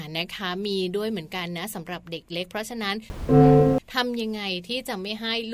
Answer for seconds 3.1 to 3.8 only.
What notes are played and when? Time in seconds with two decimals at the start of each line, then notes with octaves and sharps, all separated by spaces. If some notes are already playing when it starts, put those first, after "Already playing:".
3.29 D3 C4
3.59 C4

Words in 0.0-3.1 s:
นะคะ มีด้วยเหมือนกันนะสำหรับเด็กเล็ก เพราะฉะนั้น